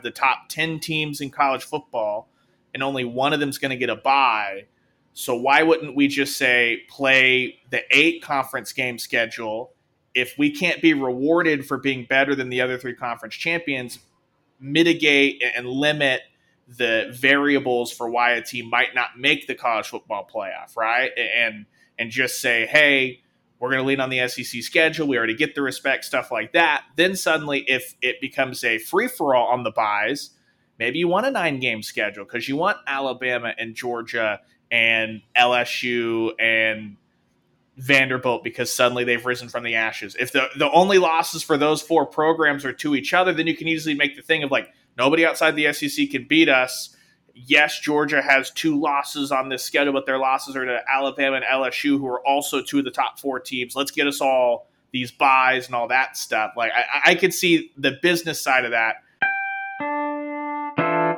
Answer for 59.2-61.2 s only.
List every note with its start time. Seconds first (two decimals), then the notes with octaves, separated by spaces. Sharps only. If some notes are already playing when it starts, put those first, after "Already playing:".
59.22 G5
59.80 D4
60.78 E3 D4 E4 F4 A4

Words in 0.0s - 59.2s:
the top 10 teams in college football and only one of them's going to get a bye. So why wouldn't we just say play the eight conference game schedule? If we can't be rewarded for being better than the other three conference champions, mitigate and limit the variables for why a team might not make the college football playoff, right? And and just say, hey, we're going to lean on the SEC schedule. We already get the respect, stuff like that. Then suddenly, if it becomes a free for all on the buys, maybe you want a nine game schedule because you want Alabama and Georgia and LSU and Vanderbilt because suddenly they've risen from the ashes. If the, the only losses for those four programs are to each other, then you can easily make the thing of like, nobody outside the SEC can beat us yes, Georgia has two losses on this schedule, but their losses are to Alabama and LSU, who are also two of the top four teams. Let's get us all these buys and all that stuff. Like I, I could see the business side of that